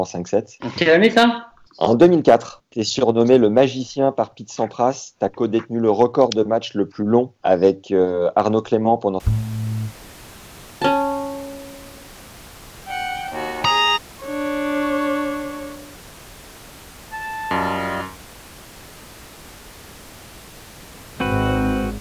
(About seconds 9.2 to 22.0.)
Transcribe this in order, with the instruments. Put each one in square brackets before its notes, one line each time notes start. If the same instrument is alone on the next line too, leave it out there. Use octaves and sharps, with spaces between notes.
[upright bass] A2
[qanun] C#4 A5
[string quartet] F#5 G5
D#2 F#4
[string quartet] G#4 [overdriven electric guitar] A#5 [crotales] D#6 F7
[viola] D4 C#5
[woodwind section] A5
[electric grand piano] F#2 [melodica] G3 F4 D#5
[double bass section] G#1 G#2 [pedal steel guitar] C4 F#4 B4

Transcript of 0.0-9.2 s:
5-7. En quelle année ça? En 2004, tu es surnommé le magicien par Pete Sampras. Tu as co-détenu le record de match le plus long avec euh, Arnaud Clément pendant